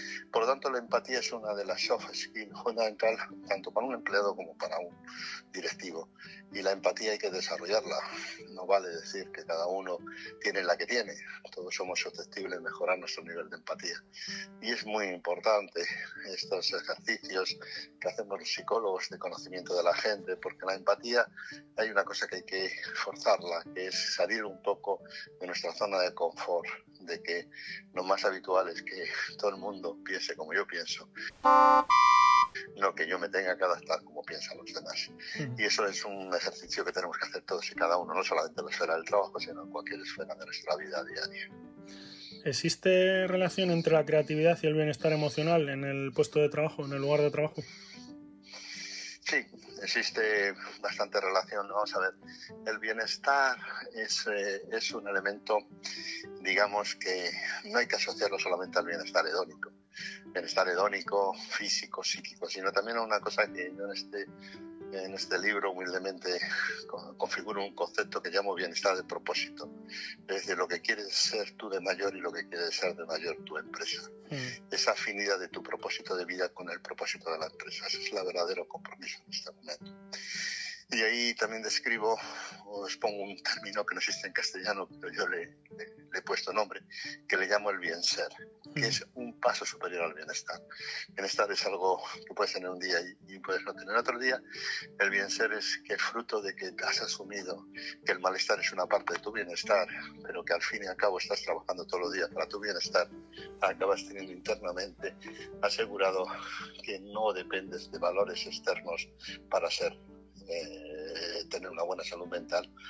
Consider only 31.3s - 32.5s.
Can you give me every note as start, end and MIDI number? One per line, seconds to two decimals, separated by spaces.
31.44 31.80 60
31.44 31.80 62
31.90 32.42 83
31.90 32.42 84
31.90 32.42 86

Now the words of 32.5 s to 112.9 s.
no que yo me tenga que adaptar como piensan los demás. Y eso es un ejercicio que tenemos que hacer todos y cada uno, no solamente en la esfera del trabajo, sino en cualquier esfera de nuestra vida diaria. ¿Existe relación entre la creatividad y el bienestar emocional en el puesto de trabajo, en el lugar de trabajo? Sí, existe bastante relación. Vamos a ver, el bienestar es, eh, es un elemento, digamos, que no hay que asociarlo solamente al bienestar hedónico. Bienestar hedónico, físico, psíquico, sino también a una cosa que yo en este en este libro humildemente configuro un concepto que llamo bienestar de propósito. Es decir, lo que quieres ser tú de mayor y lo que quieres ser de mayor tu empresa. Mm. Esa afinidad de tu propósito de vida con el propósito de la empresa. Ese es el verdadero compromiso en este momento. Y ahí también describo, o expongo un término que no existe en castellano, pero yo le, le, le he puesto nombre, que le llamo el bien ser, que es un paso superior al bienestar. Bienestar es algo que puedes tener un día y, y puedes no tener otro día. El bien ser es que fruto de que has asumido que el malestar es una parte de tu bienestar, pero que al fin y al cabo estás trabajando todos los días para tu bienestar, acabas teniendo internamente asegurado que no dependes de valores externos para ser eh, tener una buena salud mental